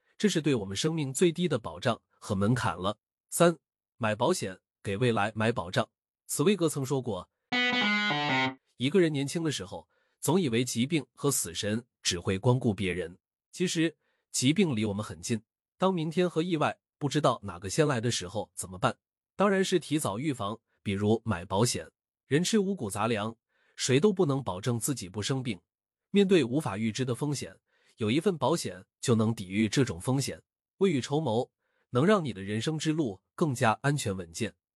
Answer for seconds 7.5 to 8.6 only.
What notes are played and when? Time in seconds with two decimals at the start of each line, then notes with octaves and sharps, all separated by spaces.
7.53 B3
7.73 B3
7.81 G#3
8.10 D3
8.29 C3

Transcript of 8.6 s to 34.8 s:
：“一个人年轻的时候，总以为疾病和死神只会光顾别人，其实。”疾病离我们很近，当明天和意外不知道哪个先来的时候怎么办？当然是提早预防，比如买保险。人吃五谷杂粮，谁都不能保证自己不生病。面对无法预知的风险，有一份保险就能抵御这种风险。未雨绸缪，能让你的人生之路更加安全稳健。